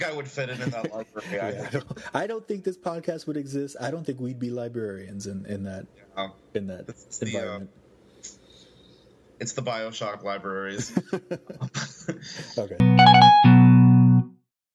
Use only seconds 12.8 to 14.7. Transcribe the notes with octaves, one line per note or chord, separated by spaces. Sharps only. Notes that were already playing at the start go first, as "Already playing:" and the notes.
Already playing: B2 F#3 B3
F#5
G#5
F#5
G#5
B2 F#3 B3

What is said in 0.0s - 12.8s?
I would fit in in that library. Yeah, I, don't, I don't think this podcast would exist. I don't think we'd be librarians in, in that Um, in that It's the, uh, environment. It's the Bioshock libraries. okay,